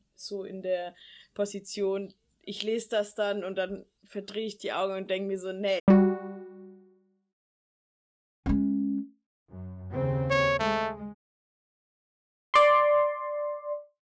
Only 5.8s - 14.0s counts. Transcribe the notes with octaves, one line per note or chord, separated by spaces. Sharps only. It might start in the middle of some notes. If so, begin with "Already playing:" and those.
G3 F#4
G#3 C#4
F#2
D#2 C#3 C4
C#5
G#3 A3
D5 C6